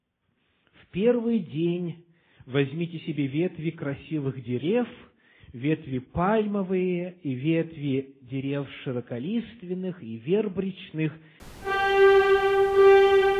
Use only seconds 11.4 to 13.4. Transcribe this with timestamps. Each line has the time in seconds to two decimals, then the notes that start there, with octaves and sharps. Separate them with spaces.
11.67 G4
12.75 G4